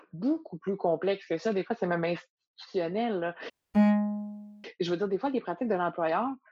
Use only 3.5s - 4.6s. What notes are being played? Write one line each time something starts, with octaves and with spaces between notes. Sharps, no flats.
G#3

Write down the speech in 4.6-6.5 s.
Je veux dire, des fois, les pratiques de l'employeur